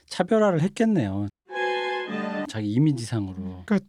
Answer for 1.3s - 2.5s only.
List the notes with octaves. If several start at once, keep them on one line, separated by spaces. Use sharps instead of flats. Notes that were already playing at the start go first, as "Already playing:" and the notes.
F#4 B4 C5 G#5 A5 C6
D3 G3 A3 D4 D#5 A5